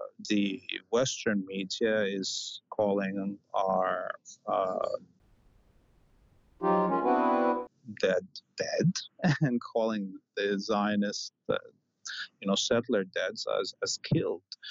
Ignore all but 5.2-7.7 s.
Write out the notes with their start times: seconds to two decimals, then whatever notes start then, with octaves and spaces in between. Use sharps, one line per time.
6.63 F3 F#3 D#4 F4 G4
6.89 G#3 A#3 C#4 F4
7.04 B3 C4 D4 E4 F#4 B4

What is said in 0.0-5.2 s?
the Western media is calling our uh,